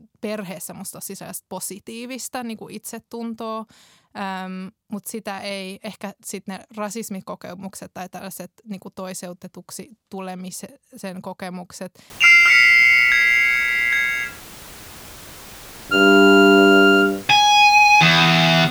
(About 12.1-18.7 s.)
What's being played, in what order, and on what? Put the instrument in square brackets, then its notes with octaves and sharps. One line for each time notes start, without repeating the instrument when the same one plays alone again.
[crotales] F6 C7 D7 E7 F7
F6 B6 C#7
G#6
G#6
[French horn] G2 [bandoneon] F6
[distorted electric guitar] G#5
E2